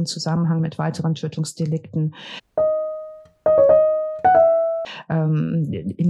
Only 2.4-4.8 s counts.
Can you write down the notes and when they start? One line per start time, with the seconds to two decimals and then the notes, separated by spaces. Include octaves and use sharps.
2.57 D#5
3.46 D#5
3.58 C#5
3.69 D#5
4.25 F#5
4.35 E5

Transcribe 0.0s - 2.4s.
Zusammenhang mit weiteren Tötungsdelikten